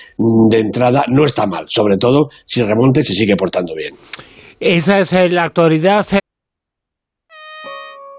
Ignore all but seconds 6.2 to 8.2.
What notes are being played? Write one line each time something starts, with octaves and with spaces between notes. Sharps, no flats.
D#5
C#5 D6